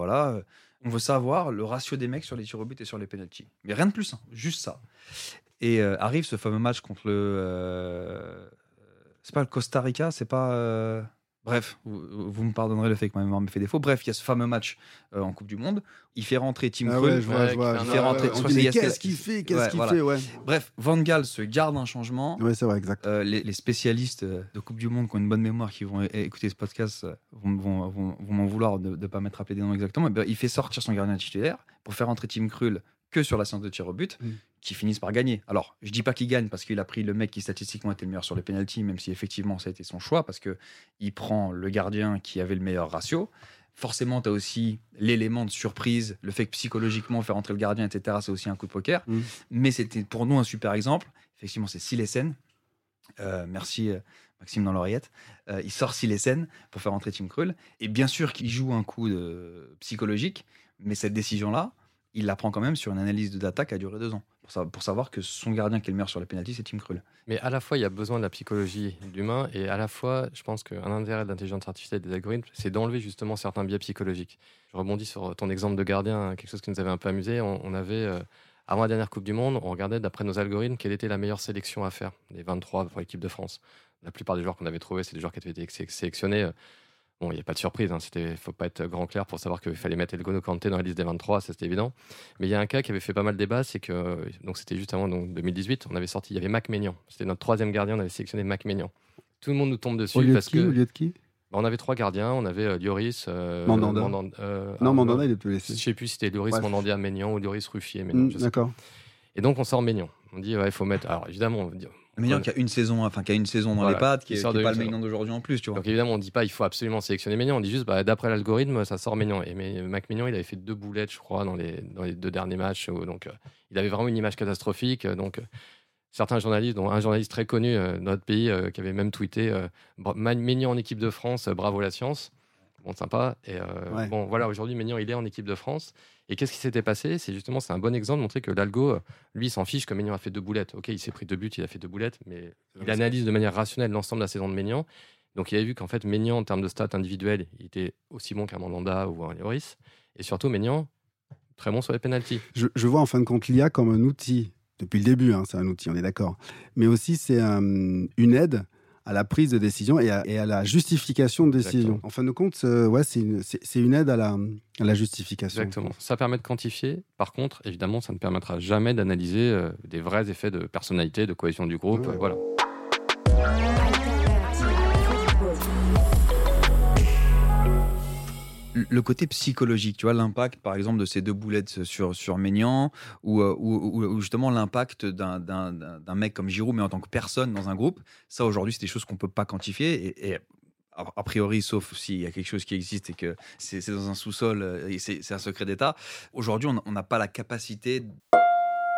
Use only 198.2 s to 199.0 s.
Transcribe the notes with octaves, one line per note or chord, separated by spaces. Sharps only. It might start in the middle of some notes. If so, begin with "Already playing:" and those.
F5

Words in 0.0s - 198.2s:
voilà, on veut savoir le ratio des mecs sur les tirs au but et sur les pénalties. Mais rien de plus, hein, juste ça. Et arrive ce fameux match contre le. C'est pas le Costa Rica, c'est pas. euh, Bref, vous, vous me pardonnerez le fait que ma mémoire me fait défaut. Bref, il y a ce fameux match euh, en Coupe du Monde. Il fait rentrer Tim Ah ouais, vois, vois. je fait ouais, rentrer- Qu'est-ce qu'il fait Qu'est-ce Ouais, qu'il voilà. fait Ouais, Bref, Van Gaal se garde un changement. ouais c'est vrai, exact. Euh, les, les spécialistes de Coupe du Monde qui ont une bonne mémoire, qui vont écouter ce podcast, vont, vont, vont, vont m'en vouloir de ne pas m'être rappelé des noms exactement. Eh ben, il fait sortir son gardien titulaire pour faire entrer Tim Krul que sur la séance de tir au but, Mm. qui finissent par gagner. Alors, je dis pas qu'il gagne parce qu'il a pris le mec qui statistiquement était le meilleur sur les pénalties, même si effectivement ça a été son choix, parce que il prend le gardien qui avait le meilleur ratio. Forcément, tu as aussi l'élément de surprise, le fait que psychologiquement faire entrer le gardien, etc., c'est aussi un coup de poker. Mm. Mais c'était pour nous un super exemple. Effectivement, c'est Silesen. Euh, merci euh, Maxime dans l'oreillette. Euh, il sort Silesen pour faire entrer Tim Krul. Et bien sûr qu'il joue un coup de psychologique, mais cette décision-là, il la prend quand même sur une analyse de data qui a duré deux ans. Pour, sa- pour savoir que son gardien qui est le meilleur sur les pénalties, c'est Tim Krul. Mais à la fois, il y a besoin de la psychologie de et à la fois, je pense qu'un intérêt de l'intelligence artificielle et des algorithmes, c'est d'enlever justement certains biais psychologiques. Je rebondis sur ton exemple de gardien, hein, quelque chose qui nous avait un peu amusé. On, avait, euh, avant la dernière Coupe du Monde, on regardait d'après nos algorithmes quelle était la meilleure sélection à faire, des 23 pour l'équipe de France. La plupart des joueurs qu'on avait trouvés, c'est des joueurs qui avaient été sé- sélectionnés. Bon, il n'y a pas de surprise, hein, c'était, faut pas être grand clair pour savoir qu'il fallait mettre Elgono Kanté dans la liste des 23, ça c'était évident. Mais il y a un cas qui avait fait pas mal débat, c'est que, donc c'était juste avant donc, 2018, on avait sorti, il y avait Mac Maignan. C'était notre troisième gardien, on avait sélectionné Mac Maignan. Tout le monde nous tombe dessus Au lieu de parce qui que Au lieu de qui? Bah, on avait trois gardiens, on avait euh, Lloris, euh, Mandanda. Mandan- euh, Non, ah, Mandanda, il est plus Je laissé. sais plus si c'était Lloris Bref. Mandandia Maignan ou Lloris Ruffier. Mm, je D'accord. Et donc on sort Maignan. On dit ouais, il faut mettre. Alors évidemment, on dit- Le meilleur qui a une saison, enfin qui a une saison dans Voilà, les pattes, qui qui qui est de pas le. Maignan d'aujourd'hui en plus, tu vois. Donc évidemment, on dit pas il faut absolument sélectionner Maignan. On dit juste bah, d'après l'algorithme, ça sort Maignan. Et mais, Mac Maignan, il avait fait deux boulettes, je crois, dans les dans les deux derniers matchs. où- donc euh, il avait vraiment une image catastrophique. euh, donc euh, certains journalistes, dont un journaliste très connu euh, dans notre pays, euh, qui avait même tweeté euh, Maignan en équipe de France, euh, bravo la science. Bon, sympa. Et euh, Ouais. bon, voilà, aujourd'hui, Maignan, il est en équipe de France. Et qu'est-ce qui s'était passé? C'est justement, c'est un bon exemple de montrer que l'algo, euh, lui, s'en fiche que Maignan a fait deux boulettes. Ok, il s'est pris deux buts, il a fait deux boulettes, mais il analyse de manière rationnelle l'ensemble de la saison de Maignan. Donc il avait vu qu'en fait, Maignan, en termes de stats individuels, il était aussi bon qu'un Mandanda ou un Lloris. Et surtout, Maignan, très bon sur les pénalties. Je, je vois en fin de compte l'IA comme un outil. Depuis le début, hein, c'est un outil, on est d'accord. Mais aussi, c'est euh, une aide à la prise de décision et à, et à la justification de décision. Exactement. En fin de compte, euh, ouais, c'est une, une aide à la, à la justification. Exactement. Ça permet de quantifier. Par contre, évidemment, ça ne permettra jamais d'analyser euh, des vrais effets de personnalité, de cohésion du groupe. Ouais. voilà. Le côté psychologique, tu vois, l'impact, par exemple, de ces deux boulettes sur, sur ou, euh, ou, ou- ou justement l'impact d'un, mec comme Giroud, mais en tant que personne dans un groupe, ça aujourd'hui, c'est des choses qu'on peut pas quantifier. Et, et a priori, sauf s'il y a quelque chose qui existe et que c'est, dans un sous-sol euh, et c'est, un secret d'État, aujourd'hui, on n'a pas la capacité